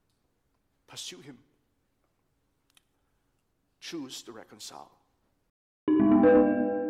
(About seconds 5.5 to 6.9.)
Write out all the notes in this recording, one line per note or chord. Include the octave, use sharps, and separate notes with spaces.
D#4
G#3
B3
B4
B3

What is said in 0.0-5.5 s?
Pursue him. Choose to reconcile.